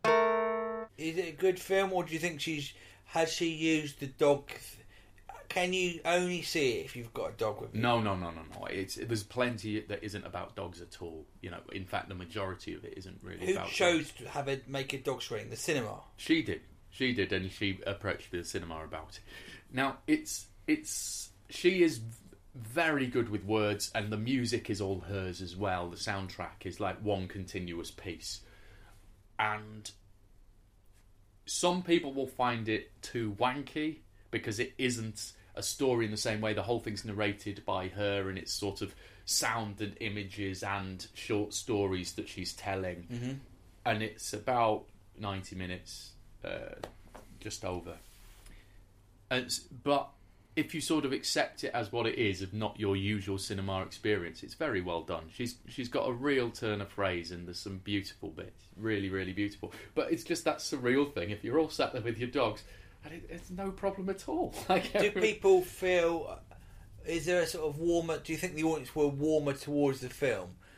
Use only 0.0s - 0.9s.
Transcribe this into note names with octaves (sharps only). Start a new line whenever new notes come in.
A3 A#4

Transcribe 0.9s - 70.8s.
Is it a good film, or do you think she's has she used the dog? Can you only see it if you've got a dog with you? No, no, no, no, no. It's there's plenty that isn't about dogs at all. You know, in fact, the majority of it isn't really Who about. chose dogs. to have a make a dog screening? The cinema. She did. She did, and she approached the cinema about it. Now, it's it's she is very good with words, and the music is all hers as well. The soundtrack is like one continuous piece, and some people will find it too wanky because it isn't a story in the same way. The whole thing's narrated by her, and it's sort of sound and images and short stories that she's telling, mm-hmm. and it's about ninety minutes, uh, just over. And but if you sort of accept it as what it is, of not your usual cinema experience, it's very well done. She's she's got a real turn of phrase, and there's some beautiful bits, really, really beautiful. But it's just that surreal thing. If you're all sat there with your dogs, and it, it's no problem at all. Like Do people feel? Is there a sort of warmer? Do you think the audience were warmer towards the film